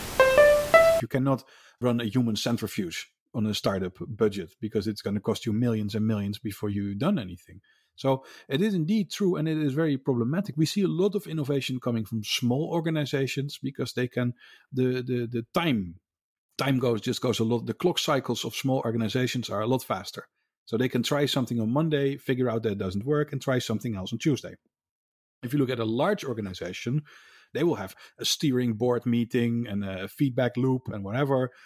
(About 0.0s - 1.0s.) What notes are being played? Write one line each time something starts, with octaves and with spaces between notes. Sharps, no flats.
C5
D5
E5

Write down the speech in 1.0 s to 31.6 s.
You cannot run a human centrifuge on a startup budget because it's going to cost you millions and millions before you've done anything. So it is indeed true and it is very problematic. We see a lot of innovation coming from small organizations because they can the the the time time goes just goes a lot. The clock cycles of small organizations are a lot faster. So they can try something on Monday, figure out that it doesn't work, and try something else on Tuesday. If you look at a large organization, they will have a steering board meeting and a feedback loop and whatever.